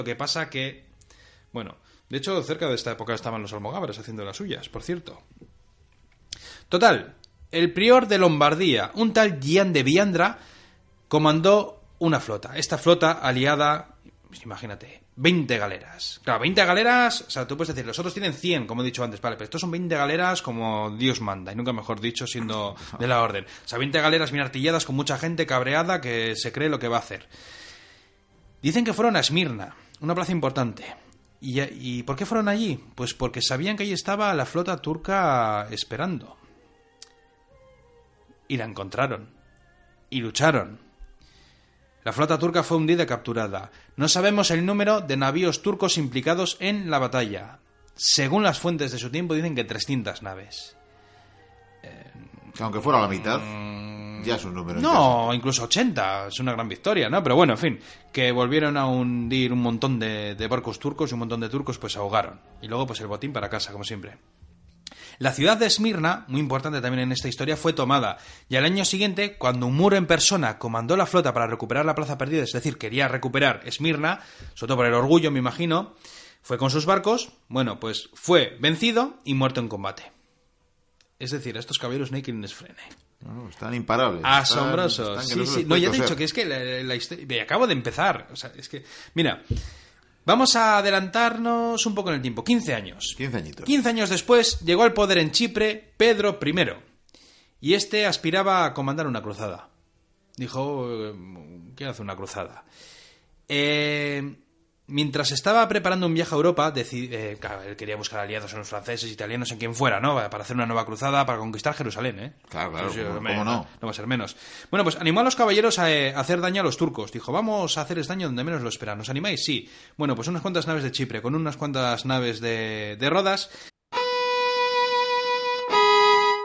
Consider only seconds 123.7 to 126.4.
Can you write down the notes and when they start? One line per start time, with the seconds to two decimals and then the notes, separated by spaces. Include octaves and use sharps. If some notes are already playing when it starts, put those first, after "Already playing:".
123.94 B4
125.70 G#4 B5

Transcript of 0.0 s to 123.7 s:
lo que pasa que, bueno, de hecho cerca de esta época estaban los almogávares haciendo de las suyas, por cierto. Total, el prior de Lombardía, un tal Gian de Viandra, comandó una flota. Esta flota aliada imagínate, 20 galeras. Claro, 20 galeras, o sea, tú puedes decir, los otros tienen 100, como he dicho antes, vale, pero estos son 20 galeras como Dios manda, y nunca mejor dicho, siendo de la orden. O sea, 20 galeras bien artilladas con mucha gente cabreada que se cree lo que va a hacer. Dicen que fueron a Esmirna, una plaza importante. ¿Y, ¿Y por qué fueron allí? Pues porque sabían que allí estaba la flota turca esperando. Y la encontraron. Y lucharon la flota turca fue hundida y capturada. No sabemos el número de navíos turcos implicados en la batalla. Según las fuentes de su tiempo dicen que 300 naves. Aunque fuera la mitad, mm, ya es un número. No, incluso 80, es una gran victoria, ¿no? Pero bueno, en fin, que volvieron a hundir un montón de, de barcos turcos y un montón de turcos pues ahogaron. Y luego pues el botín para casa, como siempre. La ciudad de Esmirna, muy importante también en esta historia, fue tomada, y al año siguiente, cuando un muro en persona comandó la flota para recuperar la plaza perdida, es decir, quería recuperar Esmirna, sobre todo por el orgullo, me imagino, fue con sus barcos, bueno, pues fue vencido y muerto en combate. Es decir, a estos caballeros no hay quien les frene. están imparables. Asombrosos. sí, sí. No, ya te he dicho que es que la, historia... Acabo de empezar. O sea, es que... Mira, Vamos a adelantarnos un poco en el tiempo. 15 años. 15 añitos. 15 años después llegó al poder en Chipre Pedro I. Y este aspiraba a comandar una cruzada. Dijo, ¿qué hace una cruzada? Eh, Mientras estaba preparando un viaje a Europa, eh, él quería buscar aliados en los franceses, italianos, en quien fuera, ¿no? Para hacer una nueva cruzada, para conquistar Jerusalén, ¿eh? Claro, claro, pues, ¿cómo, no? no? va a ser menos. Bueno, pues animó a los caballeros a, eh, hacer daño a los turcos. Dijo, vamos a hacerles daño donde menos lo esperan. ¿Nos animáis? Sí. Bueno, pues unas cuantas naves de Chipre, con unas cuantas naves de, de Rodas,